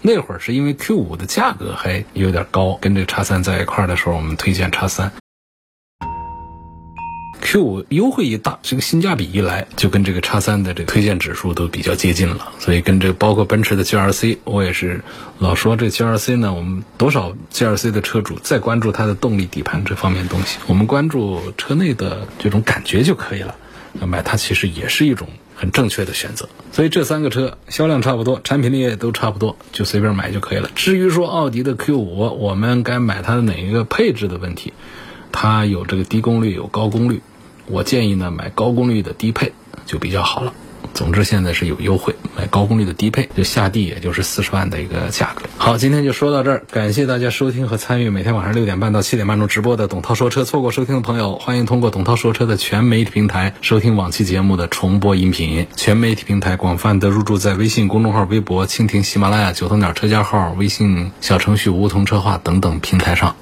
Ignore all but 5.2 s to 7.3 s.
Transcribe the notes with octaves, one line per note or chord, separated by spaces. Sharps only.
D1 E2 A#5
A#5 D#7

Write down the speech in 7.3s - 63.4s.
Q 五优惠一大，这个性价比一来，就跟这个叉三的这个推荐指数都比较接近了。所以跟这个包括奔驰的 GLC，我也是 老说这 GLC 呢，我们多少 GLC 的车主再关注它的动力底盘这方面东西，我们关注车内的这种感觉就可以了。那买它其实也是一种很正确的选择。所以这三个车销量差不多，产品力也都差不多，就随便买就可以了。至于说奥迪的 Q 五，我们该买它的哪一个配置的问题，它有这个低功率，有高功率，我建议呢买高功率的低配就比较好了。总之现在是有优惠，买高功率的低配就下地也就是四十万的一个价格。好，今天就说到这儿，感谢大家收听和参与每天晚上六点半到七点半钟直播的董涛说车。错过收听的朋友，欢迎通过董涛说车的全媒体平台收听往期节目的重播音频。全媒体平台广泛的入驻在微信公众号、微博、蜻蜓、喜马拉雅、九头鸟车家号、微信小程序梧桐车话等等平台上。